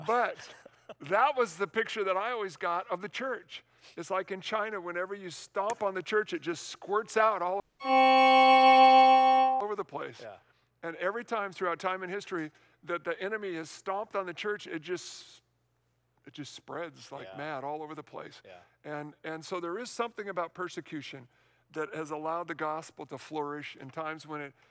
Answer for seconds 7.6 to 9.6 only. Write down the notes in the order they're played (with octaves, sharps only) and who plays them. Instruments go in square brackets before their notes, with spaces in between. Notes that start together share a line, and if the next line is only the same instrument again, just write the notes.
[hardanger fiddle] C4 C#6